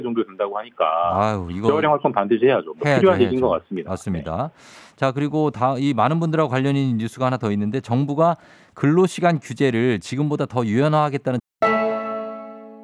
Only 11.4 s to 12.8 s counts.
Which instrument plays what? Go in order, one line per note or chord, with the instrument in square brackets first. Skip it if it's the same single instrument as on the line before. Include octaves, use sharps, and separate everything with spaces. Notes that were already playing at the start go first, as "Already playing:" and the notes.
[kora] A3 C#4 A4 [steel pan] E5